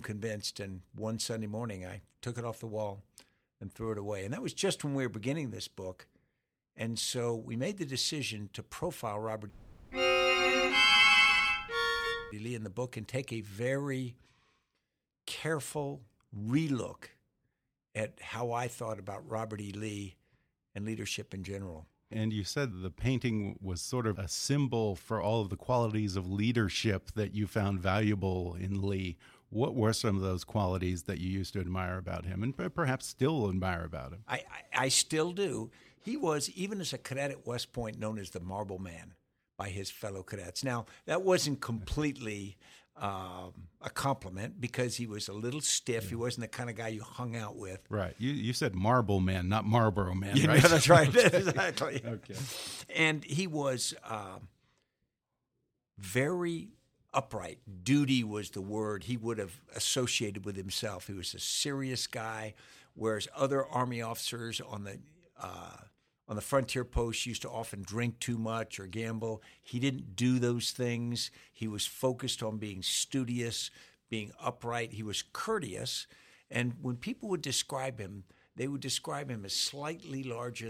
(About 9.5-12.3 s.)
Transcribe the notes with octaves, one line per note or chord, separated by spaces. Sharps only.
C4 F#4 C5 D#6 F6
G#5 C6 C#6 E6 F#6 G6
A#4 C#6 A6